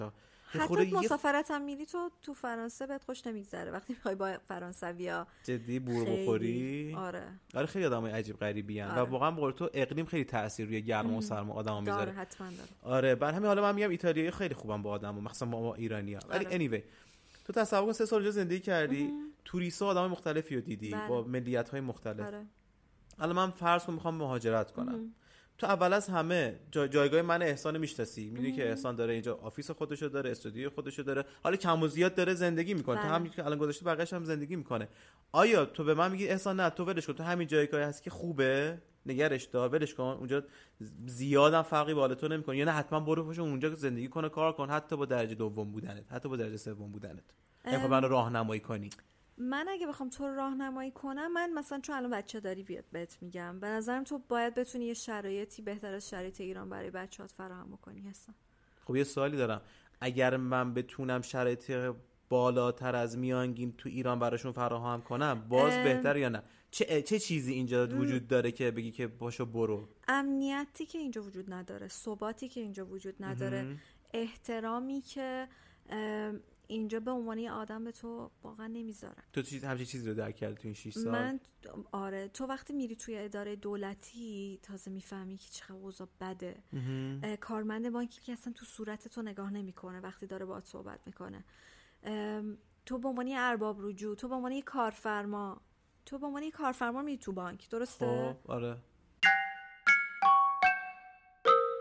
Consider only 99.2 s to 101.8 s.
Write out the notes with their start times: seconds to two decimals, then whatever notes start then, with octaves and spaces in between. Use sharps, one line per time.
99.23 G5 F#6 G#6 A#6 C7 F7
99.87 F6 G#6 C#7
100.22 G5 C#6
100.63 F#5 G6 E7
101.45 A#4 C5 D#6 E6